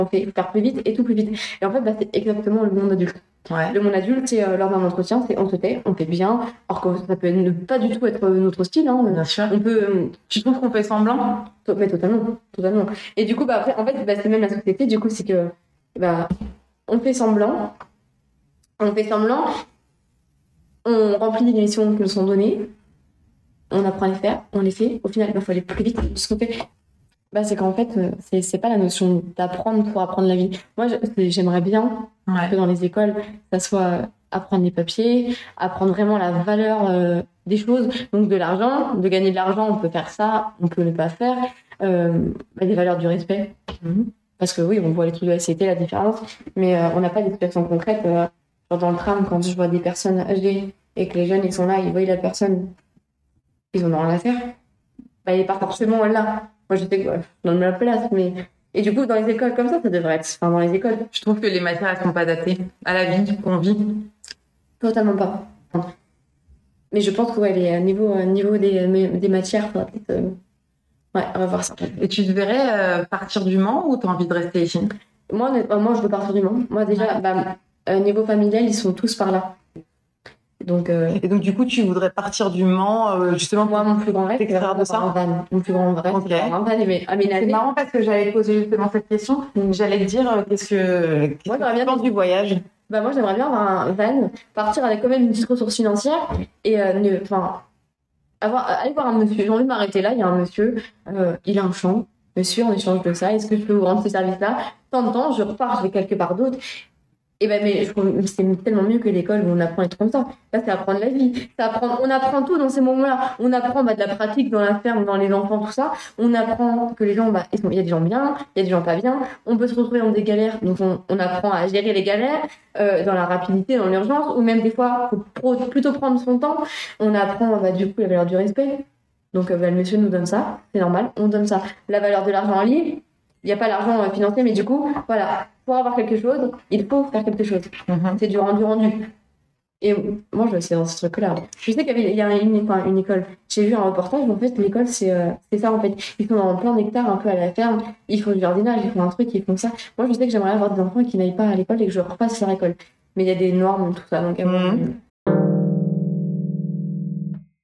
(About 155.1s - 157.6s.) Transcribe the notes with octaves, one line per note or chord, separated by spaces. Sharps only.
D#3 F3 G3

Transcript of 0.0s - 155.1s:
fait, il faut faire plus vite et tout plus vite. Et en fait, bah, c'est exactement le monde adulte. Ouais. Le monde adulte, c'est euh, lors d'un entretien, c'est on se tait, on fait bien, alors que ça peut ne pas du tout être notre style. Hein. Bien sûr. On peut, euh, Tu trouves qu'on fait semblant? Mais totalement, totalement. Et du coup, bah, après, en fait, bah, c'est même la société, du coup, c'est que, bah, on fait semblant, on fait semblant, on remplit les missions qui nous sont données, on apprend à les faire, on les fait, au final, il faut aller plus vite. Ce qu'on fait, bah, c'est qu'en fait, euh, c'est, c'est pas la notion d'apprendre pour apprendre la vie. Moi, j'aimerais bien Ouais. que dans les écoles, ça soit apprendre les papiers, apprendre vraiment la valeur euh, des choses, donc de l'argent, de gagner de l'argent, on peut faire ça, on peut ne pas faire, euh, bah, des valeurs du respect. Mhm. Parce que oui, on voit les trucs de la société, la différence, mais euh, on n'a pas euh, genre dans le tram, quand je vois des personnes âgées et que les jeunes ils sont là, ils voient la personne, ils en ont rien à faire, bah, il est pas forcément là. Moi, je sais que ouais, je donne ma place, mais. Et du coup, dans les écoles comme ça, ça devrait être. Enfin, dans les écoles, Je trouve que les matières, elles sont pas adaptées à la vie qu'on vit. Totalement pas. Mais je pense que ouais, les, euh, niveau, euh, niveau des, mais- des matières, faudra peut-être euh, ouais, revoir ça. Et tu te verrais euh, partir du Mans ou t'as envie de rester ici? Moi, moi, je veux partir du Mans. Moi, déjà, bah, euh, niveau familial, ils sont tous par là. Donc, euh, Et donc, du coup, tu voudrais partir du Mans, euh, justement, moi, mon plus grand rêve, c'est de d'avoir ça un van. Mon plus grand rêve, Ok. c'est van mais C'est aménagé. marrant parce que j'allais poser justement cette question. J'allais te dire euh, qu'est-ce que qu'est-ce Moi, que tu bien penses du voyage? Bah, moi, j'aimerais bien avoir un van, partir avec quand même une petite ressource financière et, euh, ne, enfin, avoir, aller voir un monsieur. J'ai envie de m'arrêter là. Il y a un monsieur, euh, il a un champ. Monsieur, en échange de ça, est-ce que je peux vous rendre ce service-là? Tant de temps, je repars, je vais quelque part d'autre. Et ben, mais c'est tellement mieux que l'école où on apprend les trucs comme ça. Là, c'est apprendre la vie. Apprendre, on apprend tout dans ces moments-là. On apprend bah, de la pratique dans la ferme, dans les enfants, tout ça. On apprend que les gens, bah, il y a des gens bien, il y a des gens pas bien. On peut se retrouver dans des galères, donc on, apprend à gérer les galères euh, dans la rapidité, dans l'urgence, ou même des fois, faut plutôt prendre son temps. On apprend bah, du coup la valeur du respect. Donc euh, bah, le monsieur nous donne ça, c'est normal, on donne ça. La valeur de l'argent en ligne, il n'y a pas l'argent euh, financier, mais du coup, voilà, pour avoir quelque chose, il faut faire quelque chose. Mhm. C'est du rendu rendu. Et moi, je c'est dans ce truc-là. Je sais qu'il y a une, école. J'ai vu un reportage, en fait, l'école, c'est euh, c'est ça, en fait. Ils sont dans plein d'hectares, un peu à la ferme. Ils font du jardinage, ils font un truc, ils font ça. Moi, je sais que j'aimerais avoir des enfants qui n'aillent pas à l'école et que je repasse leur école. Mais il y a des normes, tout ça. Donc, euh, Mhm.